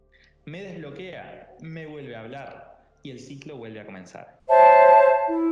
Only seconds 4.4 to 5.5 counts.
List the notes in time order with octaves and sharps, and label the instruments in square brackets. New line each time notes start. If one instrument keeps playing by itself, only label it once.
[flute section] C5 C#5 E5 A5
E4